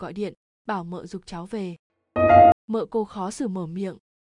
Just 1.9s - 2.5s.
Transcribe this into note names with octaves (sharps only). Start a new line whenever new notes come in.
D#5
F5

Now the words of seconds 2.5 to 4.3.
Mợ cô khó xử mở miệng.